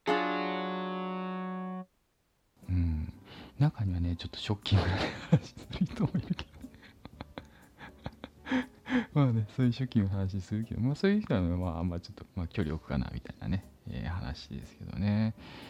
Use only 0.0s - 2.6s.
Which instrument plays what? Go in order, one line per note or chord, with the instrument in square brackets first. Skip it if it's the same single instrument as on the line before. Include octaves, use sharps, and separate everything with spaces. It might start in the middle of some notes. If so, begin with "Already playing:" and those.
[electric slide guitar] F#3 [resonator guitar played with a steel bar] D4 F4 G#4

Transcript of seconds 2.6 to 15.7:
うん。中にはね、ちょっとショッキングな話する人もいるけど。まあね、そういうショッキングな話するけど、まあそういう人は、ねまああんまちょっと、まあ距離置くかな、みたいなね、えー、話ですけどね。